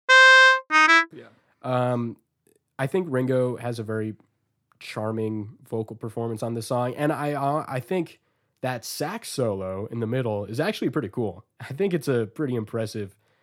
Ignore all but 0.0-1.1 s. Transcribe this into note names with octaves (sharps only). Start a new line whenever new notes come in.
C5
D#4
E4